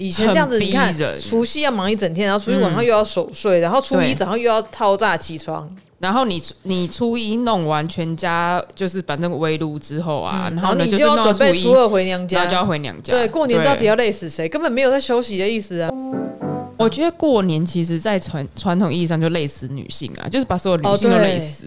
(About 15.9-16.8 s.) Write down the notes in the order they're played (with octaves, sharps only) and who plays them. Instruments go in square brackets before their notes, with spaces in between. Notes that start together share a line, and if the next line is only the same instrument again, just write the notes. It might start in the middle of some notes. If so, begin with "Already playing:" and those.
Already playing: [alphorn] C4
[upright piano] C3 F#3 A3 D4
[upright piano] G2 D3 F#3 A3 [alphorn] B3